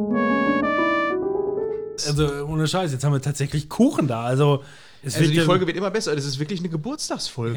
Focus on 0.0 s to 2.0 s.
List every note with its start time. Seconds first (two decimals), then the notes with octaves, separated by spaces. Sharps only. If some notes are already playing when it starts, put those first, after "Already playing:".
Already playing: G#3 A3
0.10 B3
0.13 A#3 C#5
0.30 C#4
0.46 D4
0.62 D#4 D5
0.78 E4
1.10 F#4
1.22 G4
1.35 G#4
1.47 G#4
1.57 A4
1.69 G#4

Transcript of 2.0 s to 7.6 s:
jetzt, also ohne Scheiß, jetzt haben wir tatsächlich Kuchen da. Also, es Also die ja- Folge wird immer besser. Das ist wirklich eine Geburtstagsfolge.